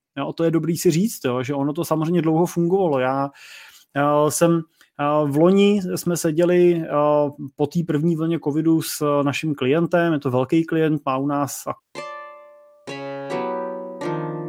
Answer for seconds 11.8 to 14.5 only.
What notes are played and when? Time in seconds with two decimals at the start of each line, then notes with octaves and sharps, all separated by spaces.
11.95 D5 A5 C6
12.87 C#3 C#5 B5
13.30 F#3 B3 E4 G4
14.01 D#3 F3 D4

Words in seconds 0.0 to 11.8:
Jo, to je dobrý si říct, jo, že ono to samozřejmě dlouho fungovalo. Já, já jsem v loni jsme seděli po té první vlně covidu s naším klientem, je to velký klient, má u nás